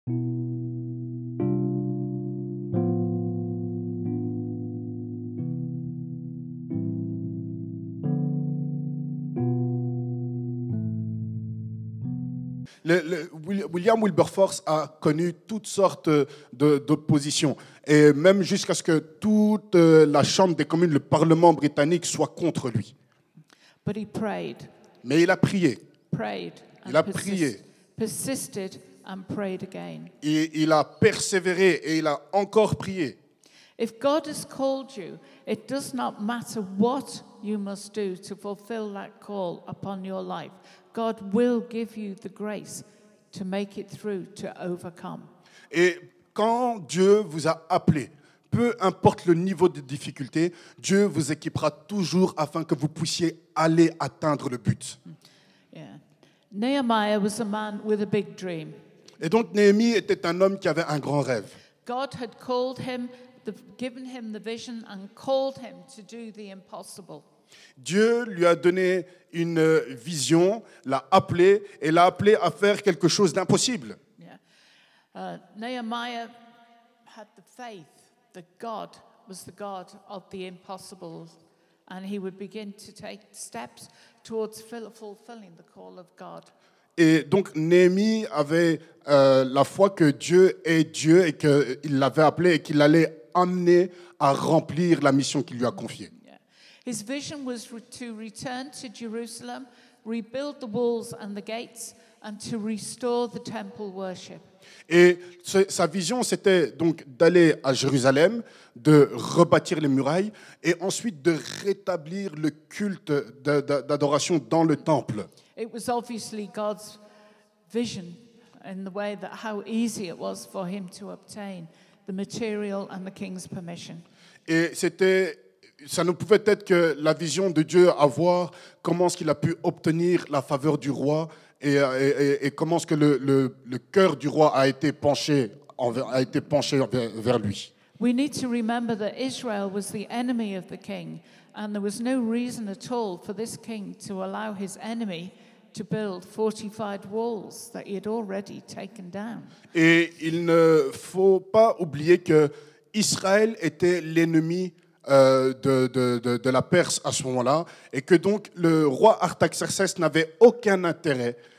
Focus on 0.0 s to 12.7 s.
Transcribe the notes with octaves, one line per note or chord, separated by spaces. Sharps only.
B2 B3 E4
C3 G3 D4 F4
A2 F3 B3 F4
A2 E3 B3 D4 F4
C3 E3 B3 E4
A2 E3 G3 C4 E4
D3 F3 B3
B2 B3 F4
A2 E3 A3
C3 F3 B3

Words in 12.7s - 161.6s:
Le- le- Will- William Wilberforce a connu toutes sortes d'oppositions, et même jusqu'à ce que toute euh, la Chambre des communes, le Parlement britannique, soit contre lui. But he prayed, Mais il a prié, prayed, Il a prié. persisted and prayed again. et il a persévéré, et il a encore prié. If God has called you, it does not matter what you must do to fulfill that call upon your life. God will give you the grace to make it through, to overcome. Et quand Dieu vous a appelé, peu importe le niveau de difficulté, Dieu vous équipera toujours afin que vous puissiez aller atteindre le but. Yeah. Nehemiah was a man with a big dream. Et donc Néhémie était un homme qui avait un grand rêve. God had called him, the, given him the vision, and called him to do the impossible. Dieu lui a donné une vision, l'a appelé et l'a appelé à faire quelque chose d'impossible. Yeah. Uh, Nehemiah had the faith that God was the God of the impossibles, and he would begin to take steps towards fill- fulfilling the call of God. Et donc Néhémie avait euh, la foi que Dieu est Dieu et qu'il l'avait appelé et qu'il allait amener à remplir la mission qu'il lui a confiée. His vision was to return to Jerusalem rebuild the walls and the gates, and to restore the temple worship. Et sa vision, c'était donc d'aller à Jérusalem, de rebâtir les murailles et ensuite de rétablir le culte d'adoration dans le temple. It was obviously God's vision in the way that how easy it was for him to obtain the material and the king's permission. Et c'était, ça ne pouvait être que la vision de Dieu à voir comment est-ce qu'il a pu obtenir la faveur du roi et, et- et- comment est-ce que le, le- le cœur du roi a été penché, a été penché vers, vers lui. We need to remember that Israel was the enemy of the king, and there was no reason at all for this king to allow his enemy to build fortified walls that he had already taken down. Et il ne faut pas oublier que Israël était l'ennemi euh, de, de- de- de la Perse à ce moment-là, et que donc le roi Artaxerxès n'avait aucun intérêt